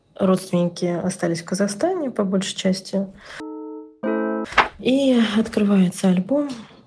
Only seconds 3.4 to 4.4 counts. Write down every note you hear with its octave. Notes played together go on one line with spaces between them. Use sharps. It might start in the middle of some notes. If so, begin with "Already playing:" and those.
Already playing: D#4 A4
A3 C#4 E4 A4 C5